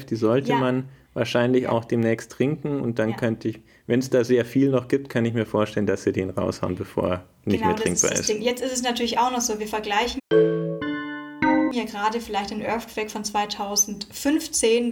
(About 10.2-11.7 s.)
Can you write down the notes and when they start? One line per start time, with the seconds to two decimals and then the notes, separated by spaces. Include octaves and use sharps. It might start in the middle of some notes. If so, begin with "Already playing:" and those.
10.31 E3 A4 C#5
10.81 D4 C6 F#6 A6
11.42 C4 D#4 B6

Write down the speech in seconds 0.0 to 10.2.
Die sollte ja. man wahrscheinlich auch demnächst trinken und dann Ja. könnte ich, wenn es da sehr viel noch gibt, kann ich mir vorstellen, dass sie den raushauen, bevor er nicht genau, mehr ist trinkbar ist. Ding. Jetzt ist es natürlich auch noch so, wir vergleichen